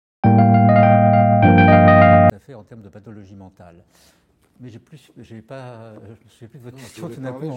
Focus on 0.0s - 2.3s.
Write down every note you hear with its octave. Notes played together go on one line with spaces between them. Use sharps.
A2 G3 A#3 G5
F5
F5
D#5
F5
G5
F5
G2 F3 A#3 G5
G5
D#5
F5
D#5
F5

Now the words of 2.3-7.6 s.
à fait en termes de pathologie mentale. Mais j'ai plus, j'ai pas, je sais plus de votre question d'un coup.